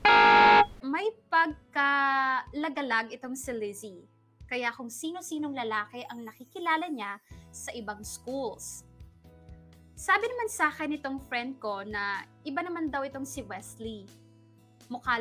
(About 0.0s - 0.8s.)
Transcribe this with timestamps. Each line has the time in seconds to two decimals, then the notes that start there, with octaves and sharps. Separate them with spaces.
0.06 G#4 A#4